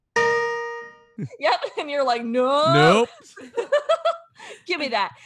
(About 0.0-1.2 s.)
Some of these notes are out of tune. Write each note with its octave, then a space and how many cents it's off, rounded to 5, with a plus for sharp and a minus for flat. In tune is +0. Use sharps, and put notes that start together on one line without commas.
A#4 +10 D#5 -30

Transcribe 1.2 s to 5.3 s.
yep. And you're like, no, Nope. give me that.